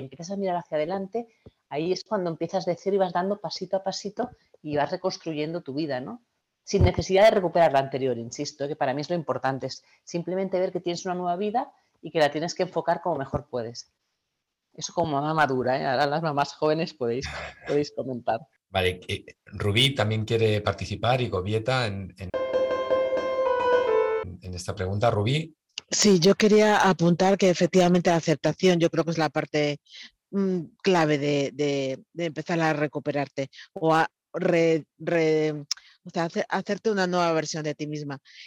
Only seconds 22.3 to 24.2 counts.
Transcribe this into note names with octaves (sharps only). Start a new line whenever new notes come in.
C5
C5
C5
C5
C5
B4
B4
C5
A4